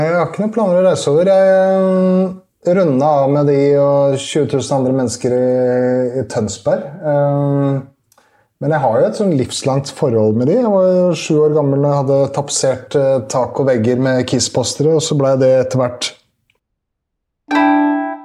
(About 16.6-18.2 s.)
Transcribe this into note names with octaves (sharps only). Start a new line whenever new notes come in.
D4 E4 G5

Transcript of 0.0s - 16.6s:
jeg har ikke noen planer å reise over. Jeg runda av med de og 20 000 andre mennesker i, i Tønsberg. Um, men jeg har jo et sånn livslangt forhold med de. Jeg var jo sju år gammel og hadde tapetsert eh, tak og vegger med Kiss-postere, og så blei det etter hvert